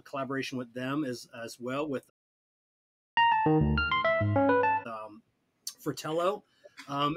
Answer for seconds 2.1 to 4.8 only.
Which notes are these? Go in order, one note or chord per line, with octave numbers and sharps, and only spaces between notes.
A#5
A5
D#3
D2
F6
C6
E5
G#2
C#4
B4
A5